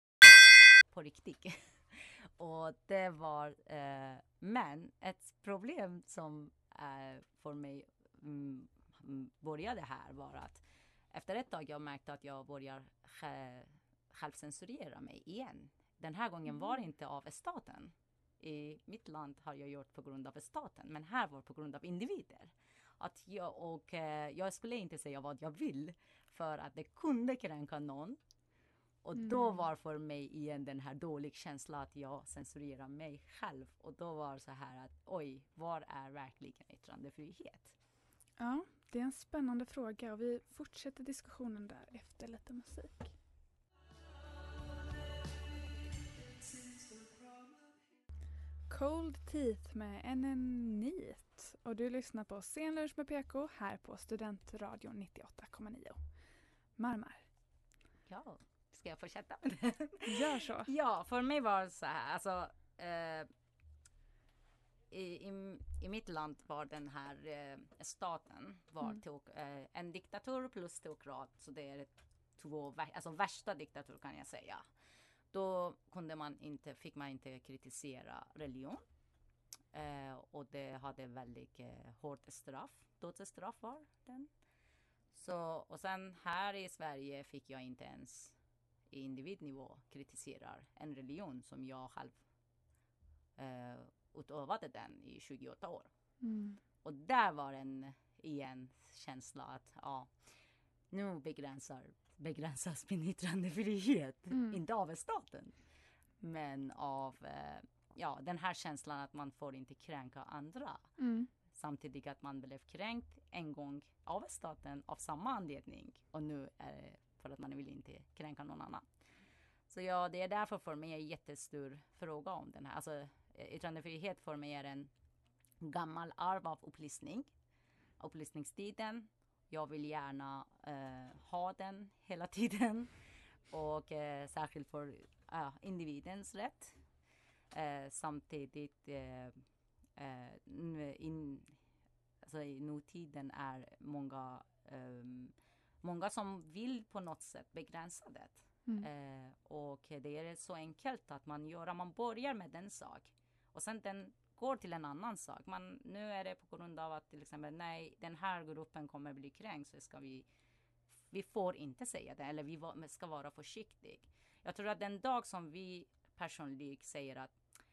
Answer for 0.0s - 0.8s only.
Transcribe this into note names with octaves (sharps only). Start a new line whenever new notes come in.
G6 B6 C7 D#7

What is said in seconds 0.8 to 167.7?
På riktigt. och det var, eh, men ett problem som eh, för mig mm, började här var att efter ett tag jag märkte att jag börjar självcensurera mig igen. Den här gången mm. var det inte av staten i mitt land har jag gjort på grund av staten, men här var det på grund av individer. Att jag, och, eh, jag skulle inte säga vad jag vill för att det kunde kränka någon. Och mm. då var för mig igen den här dålig känslan att jag censurerar mig själv. Och då var det så här att oj, vad är verkligen yttrandefrihet? Ja, det är en spännande fråga och vi fortsätter diskussionen där efter lite musik. Cold Teeth med Enenit. Och du lyssnar på Scenlunch med PK här på Studentradion 98,9. Marmar. Ja, ska jag fortsätta? Gör så. Ja, för mig var det så här, alltså eh, i, i, i, mitt land var den här eh, staten var mm. tog, eh, en diktatur plus teokrat. Så det är två, alltså värsta diktatur kan jag säga. Då kunde man inte, fick man inte kritisera religion. Eh, och det hade väldigt eh, hårt straff. Dödsstraff var den. Så, och sen här i Sverige fick jag inte ens i individnivå kritisera en religion som jag själv eh, utövade den i 28 år. Mm. Och där var en igen känsla att ja, nu begränsar begränsas min yttrandefrihet. Mm. Inte av staten. Men av eh, ja, den här känslan att man får inte kränka andra. Mm. Samtidigt att man blev kränkt en gång av staten av samma anledning. Och nu är det för att man vill inte kränka någon annan. Så ja, det är därför för mig en jättestor fråga om den här. Alltså yttrandefrihet för mig är en gammal arv av upplysning. Upplysningstiden jag vill gärna eh, ha den hela tiden och eh, särskilt för uh, individens rätt. Eh, samtidigt eh, eh, in, alltså i nutiden är många, um, många som vill på något sätt begränsa det. Mm. Eh, och det är så enkelt att man gör, man börjar med en sak och sen den går till en annan sak. Man, nu är det på grund av att till exempel nej, den här gruppen kommer bli kränkt så ska vi vi får inte säga det eller vi ska vara försiktig. Jag tror att den dag som vi personligen säger att